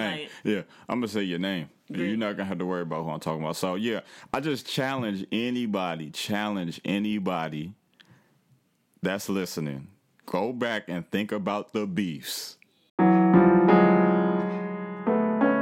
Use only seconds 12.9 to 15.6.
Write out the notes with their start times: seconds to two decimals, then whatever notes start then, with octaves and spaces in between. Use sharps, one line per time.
12.99 E3 F#3
13.33 F3 G3
13.68 F#3 G#3
15.06 A3 B3
15.41 B3 C#4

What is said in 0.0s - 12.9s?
light. Yeah, I'm gonna say your name. You're not gonna have to worry about who I'm talking about. So yeah, I just challenge anybody, challenge anybody that's listening. Go back and think about the beefs